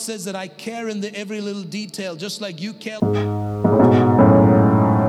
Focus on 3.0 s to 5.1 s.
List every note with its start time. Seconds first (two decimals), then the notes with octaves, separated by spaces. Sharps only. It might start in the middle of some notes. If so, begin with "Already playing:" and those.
3.02 G#2
3.64 G#2
3.72 A2
3.79 G#2 B2
4.18 F#2 A2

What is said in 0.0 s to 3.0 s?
says that I care in the every little detail, just like you care